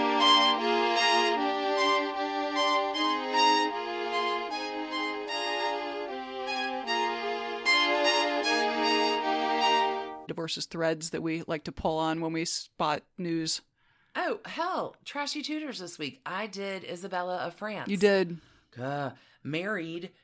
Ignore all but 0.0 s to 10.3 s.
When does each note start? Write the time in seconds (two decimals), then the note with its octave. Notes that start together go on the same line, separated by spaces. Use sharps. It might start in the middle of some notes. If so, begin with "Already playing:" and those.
Already playing: A#3 D4 G4
0.20 C6
0.59 A#3 F4 G#4
0.98 A#5
1.38 D4 G4
1.77 C6
2.16 D4 G4
2.56 C6
2.94 C4 D#4 G#4 C6
3.34 A#5
3.73 A#3 F4 G#4
4.12 C6
4.51 C4 D#4 G#4 G#5
4.91 C6
5.29 D4 F4 G#4 A#5
6.09 C4 G4
6.48 G#5
6.87 A#3 F4 G#4 A#5
7.65 D4 F4 G#4 C6
8.04 A#5
8.43 A#3 D#4 G#4 G#5
8.83 A#5
9.22 A#3 D#4 G4
9.61 A#5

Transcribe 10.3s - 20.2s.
divorces threads that we like to pull on when we spot news. Oh, hell, Trashy Tutors this week. I did Isabella of France. You did. Uh, married